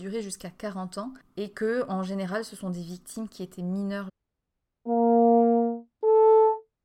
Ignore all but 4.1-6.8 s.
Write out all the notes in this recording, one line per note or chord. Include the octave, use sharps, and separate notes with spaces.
A#3
A4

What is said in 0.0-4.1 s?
durer jusqu'à 40 ans et que en général ce sont des victimes qui étaient mineurs